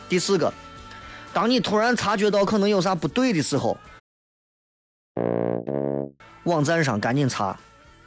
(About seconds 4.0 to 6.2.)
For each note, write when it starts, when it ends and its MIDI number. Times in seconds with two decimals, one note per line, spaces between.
5.16 5.56 34
5.67 6.02 37